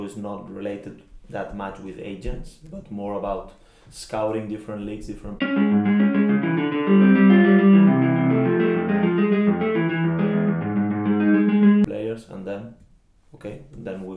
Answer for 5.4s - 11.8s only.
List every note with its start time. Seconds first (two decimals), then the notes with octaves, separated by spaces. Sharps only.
5.42 C#4
5.56 G#3
5.71 G#2
5.85 G#3
6.00 C#4
6.14 G#3
6.29 C#3
6.43 E3
6.57 D3
6.72 D3
6.87 G3
7.01 C4
7.15 G3
7.30 F4
7.44 G3
7.59 G3
7.73 E3
7.87 C3
8.02 E3
8.16 C3
8.30 A3
8.45 F3
8.60 A3
8.74 F2
8.89 G#3
9.03 F3
9.18 G#3
9.32 G#3
9.47 F2
9.61 A3
9.75 E3
9.89 E3
10.04 E2
10.19 G#3
10.33 E2
10.48 E2
10.62 G#2
10.76 G#2
10.91 G#2
11.05 G#3
11.20 D#4
11.34 G#3
11.49 G#3
11.63 G#3